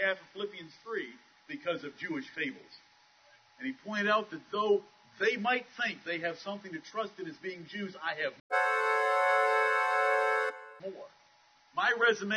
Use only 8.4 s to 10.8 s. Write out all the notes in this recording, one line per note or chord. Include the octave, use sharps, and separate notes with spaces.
A4 C5 C#5 F#5